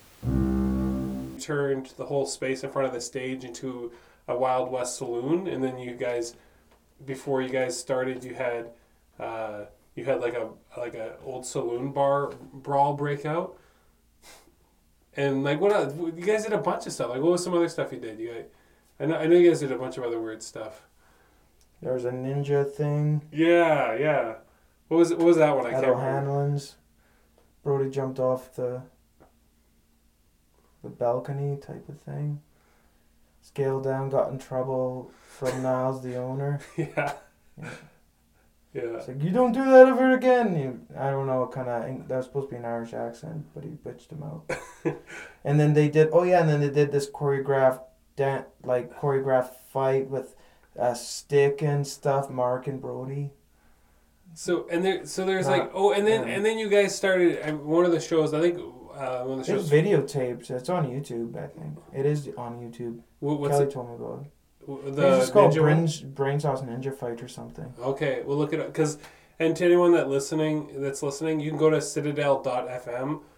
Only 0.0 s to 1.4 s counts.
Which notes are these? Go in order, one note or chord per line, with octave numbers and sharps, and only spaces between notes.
C2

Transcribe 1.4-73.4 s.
turned the whole space in front of the stage into a Wild West saloon, and then you guys before you guys started, you had uh, you had like a like a old saloon bar brawl breakout, and like what else? you guys did a bunch of stuff. Like what was some other stuff you did? You guys, I know I know you guys did a bunch of other weird stuff. There was a ninja thing Yeah, yeah. What was what was that one? I at can't. O'Hanlon's. Brody jumped off the the balcony type of thing. Scaled down, got in trouble from Niles, the owner. Yeah. Yeah. Yeah. It's like you don't do that ever again. You, I don't know what kind of that was supposed to be an Irish accent, but he bitched him out. and then they did. Oh yeah, and then they did this choreographed dan like choreographed fight with a stick and stuff. Mark and Brody. So and there, so there's Uh, like oh, and then yeah. and then you guys started uh, one of the shows. I think uh, one of the It's shows. videotaped. It's on YouTube. I think it is on YouTube. What, what's Kelly it, told me about it. The it's called? Brain, Brain Sauce Ninja Fight or something. Okay, we'll look it up because and to anyone that listening that's listening, you can go to citadel.fm